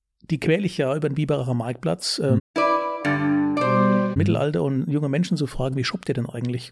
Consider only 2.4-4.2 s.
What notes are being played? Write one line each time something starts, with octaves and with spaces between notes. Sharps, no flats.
E4 B4 D5
G2 D3
B2 G3 C5 D5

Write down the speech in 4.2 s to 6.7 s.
Mittelalter und junge Menschen zu fragen, wie shoppt ihr denn eigentlich?